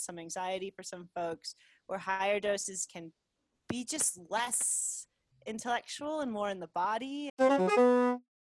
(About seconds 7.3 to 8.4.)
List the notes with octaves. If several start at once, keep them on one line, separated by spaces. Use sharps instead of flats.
C4
C#4
F#3
G#4
B3